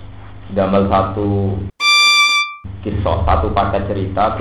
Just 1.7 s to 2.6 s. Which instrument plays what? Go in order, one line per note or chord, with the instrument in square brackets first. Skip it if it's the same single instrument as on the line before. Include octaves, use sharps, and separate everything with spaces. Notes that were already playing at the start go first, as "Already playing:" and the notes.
[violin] D6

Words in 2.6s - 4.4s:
kisah, satu paket cerita.